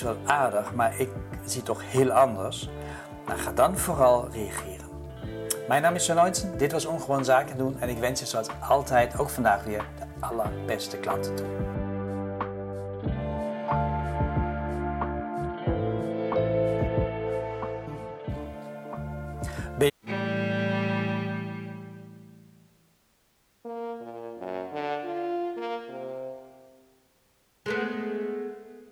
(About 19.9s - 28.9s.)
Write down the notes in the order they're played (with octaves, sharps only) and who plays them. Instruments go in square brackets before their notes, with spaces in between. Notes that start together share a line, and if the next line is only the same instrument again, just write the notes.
[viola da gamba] A2 E3 G3
[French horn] A#3
A#2
F#2
D3
F4
A#3
C3
[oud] G#3 A3 B3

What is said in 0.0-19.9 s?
wel aardig, maar ik zie toch heel anders. Nou, ga dan vooral reageren. Mijn naam is Sven dit was Ongewoon Zaken doen en ik wens je zoals altijd ook vandaag weer de allerbeste klanten toe. Ben